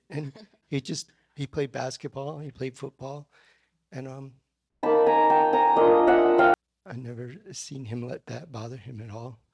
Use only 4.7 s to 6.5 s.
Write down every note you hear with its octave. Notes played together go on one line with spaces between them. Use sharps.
A#3 D#4 A5 B5
G#5 A#5
G5 A5
G#5 A#5
A#3 D4 F4 D#5 F5
E5 F#5
F5 G5